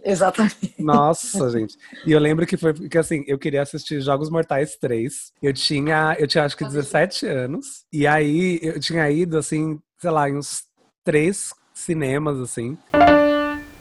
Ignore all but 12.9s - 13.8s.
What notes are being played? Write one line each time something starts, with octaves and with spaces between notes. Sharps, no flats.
D4
F5
D4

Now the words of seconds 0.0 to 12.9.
Exatamente. Nossa, gente. E eu lembro que foi porque assim, eu queria assistir Jogos Mortais 3. Eu tinha, eu tinha acho que 17 anos. E aí eu tinha ido assim, sei lá, em uns três cinemas assim.